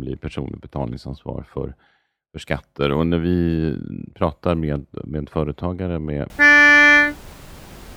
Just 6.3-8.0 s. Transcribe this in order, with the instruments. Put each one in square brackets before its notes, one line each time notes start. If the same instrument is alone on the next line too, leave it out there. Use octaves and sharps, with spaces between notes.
[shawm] D4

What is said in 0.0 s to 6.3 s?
bli personligt betalningsansvar för, för skatter. Och när vi pratar med, med företagare, med,